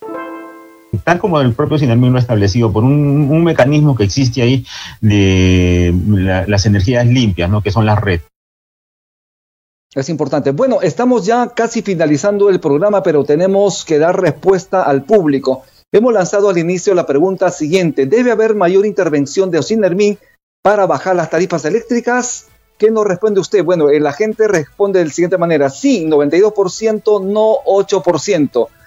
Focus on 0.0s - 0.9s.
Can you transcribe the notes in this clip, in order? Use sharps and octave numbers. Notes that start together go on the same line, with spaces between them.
A4
E4
C5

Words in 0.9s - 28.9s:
Tal como el propio Sinermi lo ha establecido por un, mecanismo que existe ahí de las energías limpias, ¿no? Que son las redes. Es importante. Bueno, estamos ya casi finalizando el programa, pero tenemos que dar respuesta al público. Hemos lanzado al inicio la pregunta siguiente. ¿Debe haber mayor intervención de Osinermin para bajar las tarifas eléctricas? ¿Qué nos responde usted? Bueno, la gente responde de la siguiente manera. Sí, 92%, no 8%.